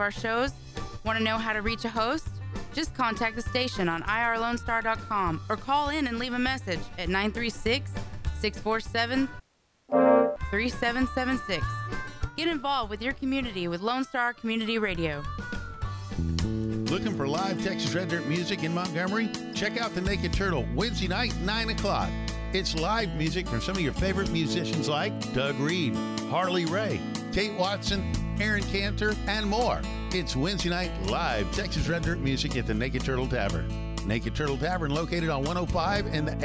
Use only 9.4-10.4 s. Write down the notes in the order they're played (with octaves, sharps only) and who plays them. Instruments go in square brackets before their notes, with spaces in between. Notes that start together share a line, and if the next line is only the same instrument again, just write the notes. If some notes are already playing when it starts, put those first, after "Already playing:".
[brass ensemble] F2 A#3 C4 [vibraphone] D5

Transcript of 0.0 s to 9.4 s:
our shows? Want to know how to reach a host? Just contact the station on irlonestar.com or call in and leave a message at 936 647